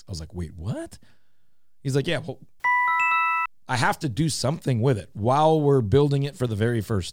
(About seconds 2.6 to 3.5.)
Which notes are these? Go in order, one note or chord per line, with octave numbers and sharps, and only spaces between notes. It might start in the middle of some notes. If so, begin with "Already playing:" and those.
B5 B6
E6
E7
E6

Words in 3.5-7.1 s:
I have to do something with it while we're building it for the very first